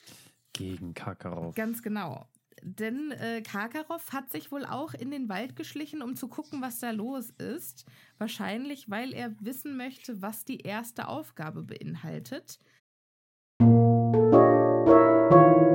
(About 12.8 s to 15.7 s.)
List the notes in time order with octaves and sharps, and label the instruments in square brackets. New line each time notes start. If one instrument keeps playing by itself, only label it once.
[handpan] A#2 A#3
A4
D4 F4 G4 C#5 D#5
E4 A#4 C#5 E5
D#3 E3 F4 C#5